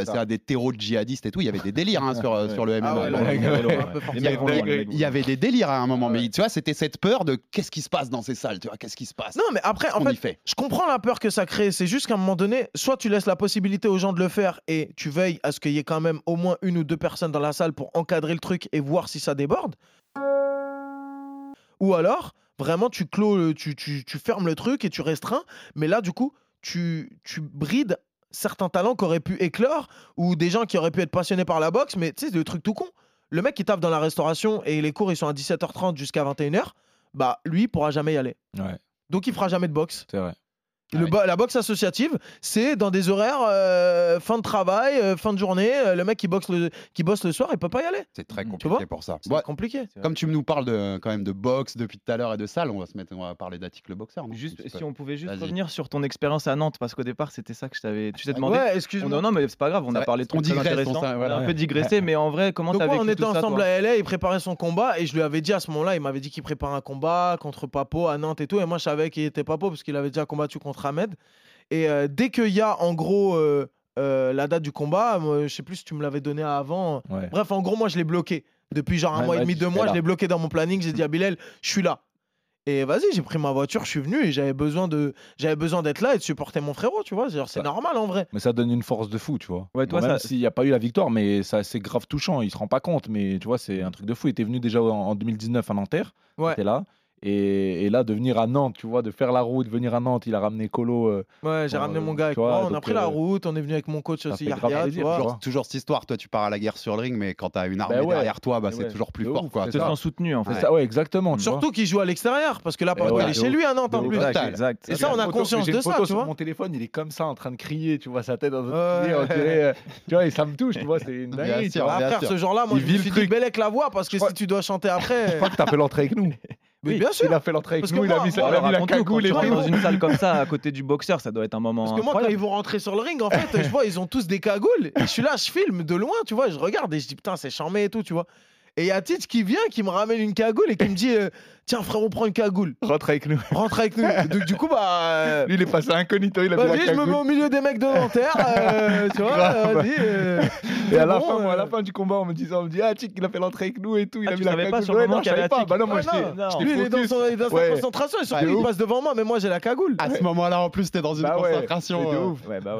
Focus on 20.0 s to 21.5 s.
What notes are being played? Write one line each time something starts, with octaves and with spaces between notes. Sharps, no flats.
C#4